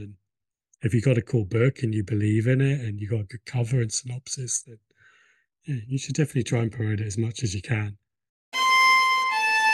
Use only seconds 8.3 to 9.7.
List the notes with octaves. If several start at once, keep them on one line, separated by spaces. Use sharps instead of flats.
C6
A5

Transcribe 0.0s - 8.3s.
And if you got a cool book and you believe in it and you got a good cover and synopsis, then yeah, you should definitely try and promote it as much as you can